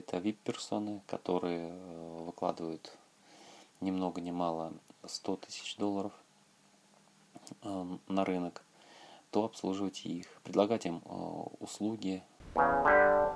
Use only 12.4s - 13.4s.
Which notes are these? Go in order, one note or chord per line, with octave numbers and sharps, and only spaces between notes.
E2 C#3
D3 G3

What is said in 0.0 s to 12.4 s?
это VIP-персоны, которые э, выкладывают ни много ни мало 100 тысяч долларов э, на рынок, то обслуживать их, предлагать им э, услуги,